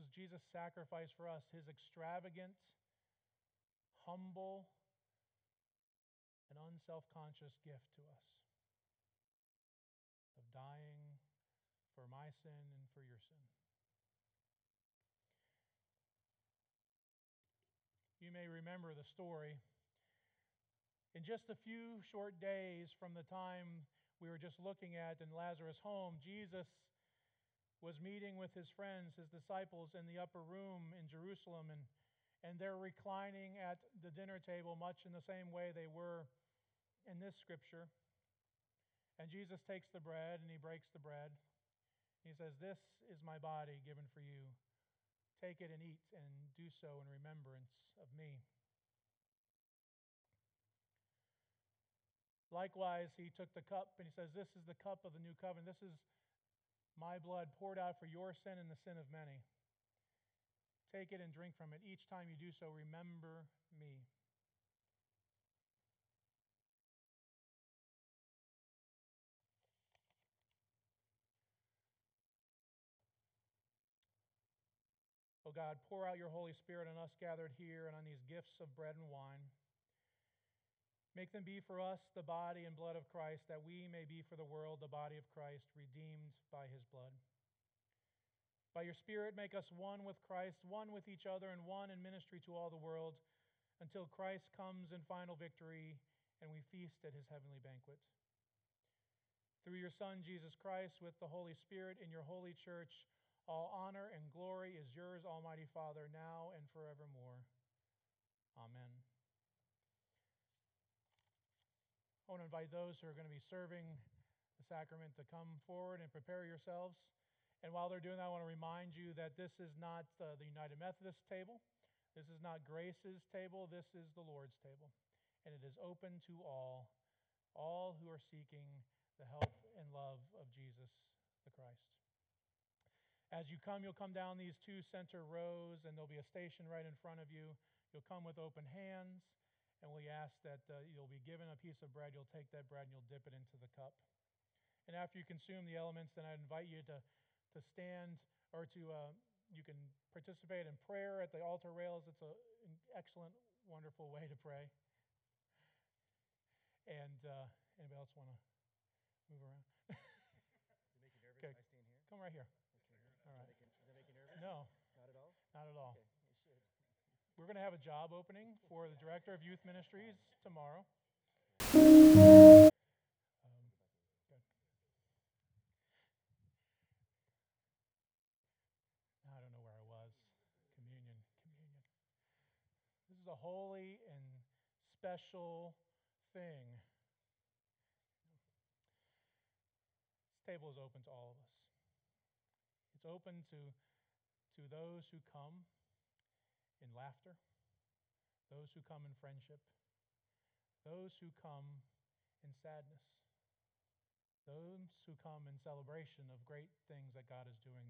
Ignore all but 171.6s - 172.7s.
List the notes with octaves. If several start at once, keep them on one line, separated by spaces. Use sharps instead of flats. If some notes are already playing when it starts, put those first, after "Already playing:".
C#4 D#4
G2 D#4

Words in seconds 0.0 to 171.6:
was Jesus' sacrifice for us, his extravagant, humble, and unself conscious gift to us of dying for my sin and for your sin. You may remember the story. In just a few short days from the time we were just looking at in Lazarus' home, Jesus was meeting with his friends, his disciples, in the upper room in Jerusalem, and, and they're reclining at the dinner table much in the same way they were in this scripture. And Jesus takes the bread and he breaks the bread. He says, This is my body given for you. Take it and eat, and do so in remembrance of me. Likewise, he took the cup and he says, This is the cup of the new covenant. This is my blood poured out for your sin and the sin of many. Take it and drink from it. Each time you do so, remember me. O God, pour out your Holy Spirit on us gathered here and on these gifts of bread and wine. Make them be for us the body and blood of Christ, that we may be for the world the body of Christ, redeemed by his blood. By your Spirit, make us one with Christ, one with each other, and one in ministry to all the world, until Christ comes in final victory and we feast at his heavenly banquet. Through your Son, Jesus Christ, with the Holy Spirit in your holy church, all honor and glory is yours, Almighty Father, now and forevermore. Amen. I want to invite those who are going to be serving the sacrament to come forward and prepare yourselves. And while they're doing that, I want to remind you that this is not uh, the United Methodist table. This is not Grace's table. This is the Lord's table. And it is open to all, all who are seeking the help and love of Jesus the Christ. As you come, you'll come down these two center rows, and there'll be a station right in front of you. You'll come with open hands, and we ask that uh, you'll be given a piece of bread. You'll take that bread and you'll dip it into the cup. And after you consume the elements, then I invite you to, to stand or to, uh, you can participate in prayer at the altar rails. It's a, an excellent, wonderful way to pray. And uh, anybody else want to move around? Does it make you nervous Okay. I stand here? Come right here. All right. Does it make you, does it make you nervous? No, Not at all? not at all. Okay, you should. We're going to have a job opening for the director of youth ministries tomorrow.